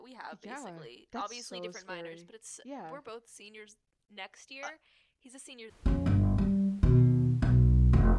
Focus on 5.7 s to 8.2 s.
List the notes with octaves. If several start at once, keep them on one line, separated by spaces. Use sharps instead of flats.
F2 C#4
G1 G2
G3
D#2 B2
B1
F1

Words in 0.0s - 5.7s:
we have, basically. that's Obviously so different minors, but it's Yeah. we're both seniors next year. He's a senior